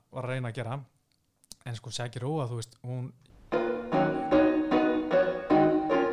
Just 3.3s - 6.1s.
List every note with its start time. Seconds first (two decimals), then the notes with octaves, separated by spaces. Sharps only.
3.52 A#3 F4 B4
3.92 D#3 F#3 A#3 C#4 F#4
4.31 B3 D#4 F#4 C#5
4.71 B3 D#4 F#4 B4
5.11 F3 B3 F#4 C#5
5.50 D#3 G#3 D#4 F#4
5.90 C#4 F4 A#4 C#5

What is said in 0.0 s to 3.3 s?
var að reyna að gera. En sko Shaggy Róa, þú veist, hún